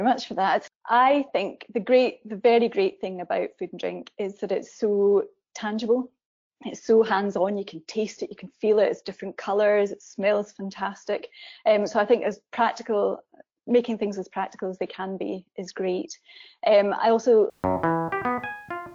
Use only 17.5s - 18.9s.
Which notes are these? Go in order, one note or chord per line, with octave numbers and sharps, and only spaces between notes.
F#2
E3
G4
B3
G#5
F4